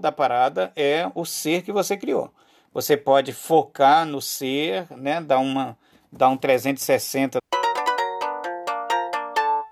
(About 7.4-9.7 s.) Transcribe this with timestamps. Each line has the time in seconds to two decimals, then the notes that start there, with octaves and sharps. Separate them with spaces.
7.52 F#3 B4 B5
7.63 A#4 A#5
7.75 B3 D4
7.86 B4 B5
7.98 F#3 A#4 A#5
8.21 B3 D4
8.44 F3
8.67 A#3 D4
8.90 F3 A#4 A#5
9.13 A#3 D4
9.36 D3 A4 A5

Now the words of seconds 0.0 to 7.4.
da parada é o ser que você criou. Você pode focar no ser, né? Dar uma, dar um 360